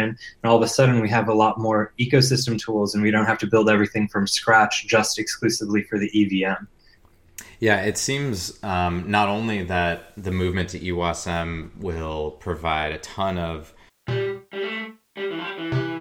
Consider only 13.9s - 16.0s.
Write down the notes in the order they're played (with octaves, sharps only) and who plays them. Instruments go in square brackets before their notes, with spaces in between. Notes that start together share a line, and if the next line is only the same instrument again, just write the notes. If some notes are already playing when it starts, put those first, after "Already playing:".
[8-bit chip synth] A#2 [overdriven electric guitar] G3
[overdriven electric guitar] G3
A3
G3
E3
F3
G3
E3
[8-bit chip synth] C3